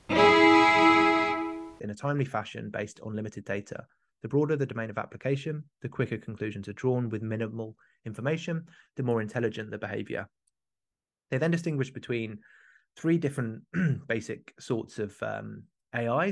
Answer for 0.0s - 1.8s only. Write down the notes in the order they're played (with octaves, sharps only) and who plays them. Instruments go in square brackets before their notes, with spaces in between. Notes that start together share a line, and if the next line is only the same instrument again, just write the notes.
[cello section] E4 G#4